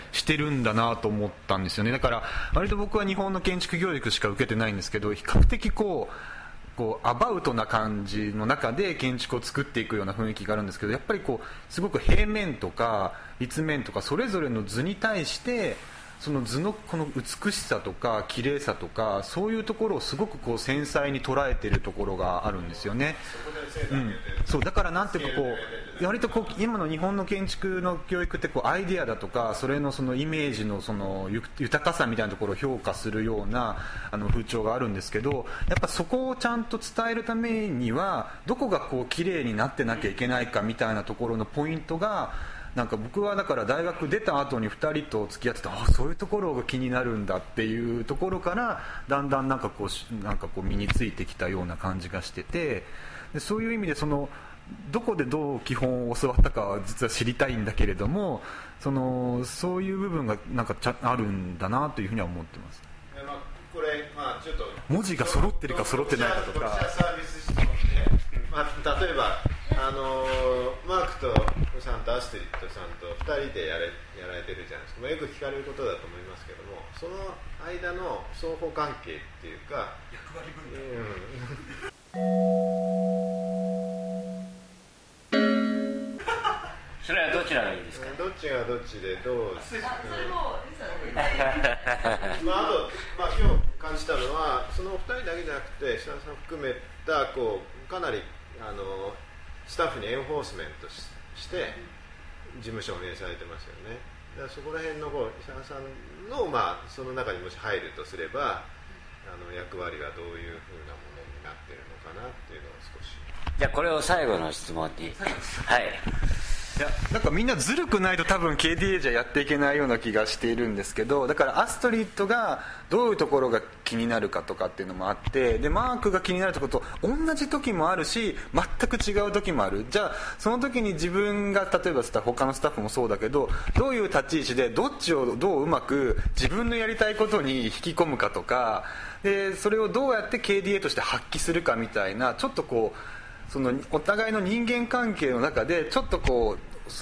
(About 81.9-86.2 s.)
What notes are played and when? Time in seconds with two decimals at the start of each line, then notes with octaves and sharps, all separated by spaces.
82.14 F#3 B4 E5
85.32 A3 C4 C#4 G#4 C#5 D#5